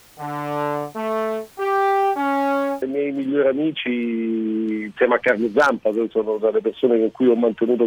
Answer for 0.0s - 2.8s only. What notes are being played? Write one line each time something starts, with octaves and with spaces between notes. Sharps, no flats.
D3
A3
G4
C#4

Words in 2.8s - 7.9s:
i miei migliori amici insieme a Carlo Zampa, sono tra le persone con cui ho mantenuto